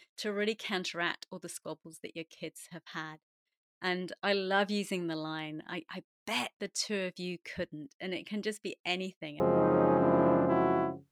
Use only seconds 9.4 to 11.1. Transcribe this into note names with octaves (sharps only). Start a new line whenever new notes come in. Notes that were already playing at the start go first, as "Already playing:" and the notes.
Already playing: F#2 C#3 F3 G#3 C4
C#4 D#4
D4 E4
E4 F#4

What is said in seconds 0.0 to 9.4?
to really counteract all the squabbles that your kids have had. And I love using the line, I, I bet the two of you couldn't. And it can just be anything.